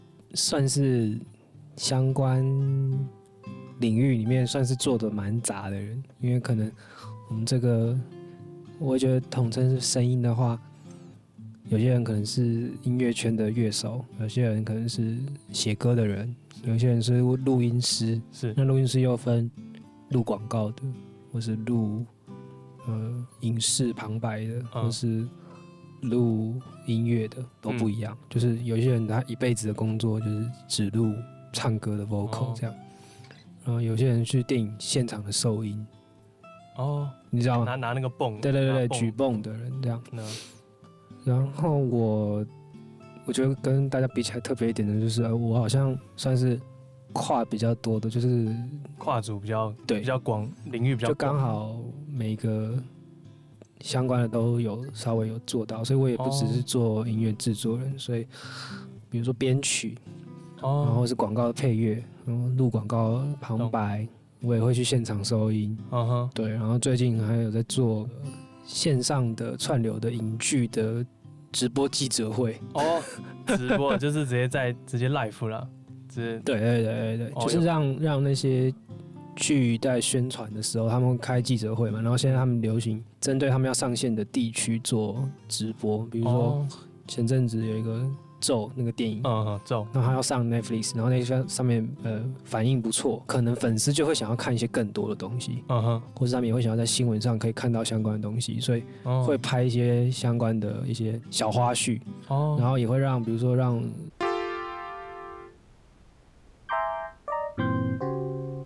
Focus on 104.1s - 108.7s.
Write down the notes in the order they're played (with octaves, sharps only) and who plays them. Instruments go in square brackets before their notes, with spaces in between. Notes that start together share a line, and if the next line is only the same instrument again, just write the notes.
[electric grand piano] F4 G4 A4
[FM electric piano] E5 G#5 A#5 C6 D6 G6
D5 D#5 A#5
G2 A#2 E3 C4 C6 G6
C#3 F#4 G4 C5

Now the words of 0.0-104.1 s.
算是相关领域里面算是做的蛮杂的人，因为可能我们这个，我觉得统称是声音的话。有些人可能是音乐圈的乐手，有些人可能是写歌的人，有些人是录音师。是，那录音师又分录广告的，或是录呃影视旁白的，嗯、或是录音乐的，都不一样。嗯、就是有些人他一辈子的工作就是只录 唱歌的 vocal 这样，哦、然后有些人去电影现场的收音。哦，你知道吗？拿拿那个泵。对对对对，举泵的人这样。然后我，我觉得跟大家比起来特别一点的就是，我好像算是跨比较多的，就是跨组比较对。比较广，领域比较，就刚好每个相关的都有稍微有做到，所以我也不只是做音乐制作人，所以比如说编曲，然后是广告的配乐，然后录广告旁白，我也会去现场收音，嗯哼，对，然后最近还有在做。线上的串流的影剧的直播记者会。哦，直播就是直接在 直接 live 了，直接。对对对对，就是让让那些剧在宣传的时候，他们开记者会嘛，然后现在他们流行针对他们要上线的地区做直播，比如说前阵子有一个。咒那个电影，嗯嗯，咒，然后他要上 Netflix，然后那些上面呃反应不错，可能粉丝就会想要看一些更多的东西，嗯哼，或者他们也会想要在新闻上可以看到相关的东西，所以 会拍一些相关的一些小花絮，哦，然后也会让比如说让